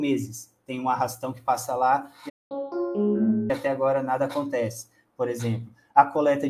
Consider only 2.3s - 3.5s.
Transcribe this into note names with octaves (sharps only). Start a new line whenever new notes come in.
C#4
F4
G#3
A2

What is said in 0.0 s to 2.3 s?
meses tem um arrastão que passa lá e